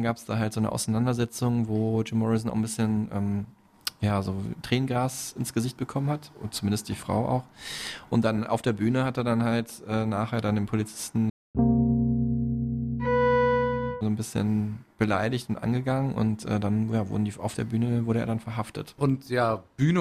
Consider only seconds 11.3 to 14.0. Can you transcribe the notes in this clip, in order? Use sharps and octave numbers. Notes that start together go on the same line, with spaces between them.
C#2 C3 A#3
B4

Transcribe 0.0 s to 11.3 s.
gab es da halt so eine Auseinandersetzung, wo Jim Morrison auch ein bisschen ähm, ja, so Tränengas ins Gesicht bekommen hat und zumindest die Frau auch. Und dann auf der Bühne hat er dann halt äh, nachher dann den Polizisten